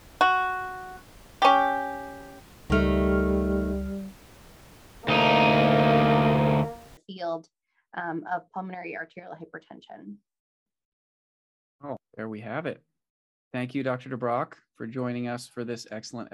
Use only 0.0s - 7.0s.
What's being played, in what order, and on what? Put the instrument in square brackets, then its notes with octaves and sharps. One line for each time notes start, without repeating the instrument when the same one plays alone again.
[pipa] F#4
C#4 G4
[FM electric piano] C#2 F6 [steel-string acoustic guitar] D#3 A3 [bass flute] G3
[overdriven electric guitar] D2 D#4 [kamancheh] A#3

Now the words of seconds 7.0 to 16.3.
field um, of pulmonary arterial hypertension. Oh, there we have it. Thank you, Dr. DuBrock, for joining us for this excellent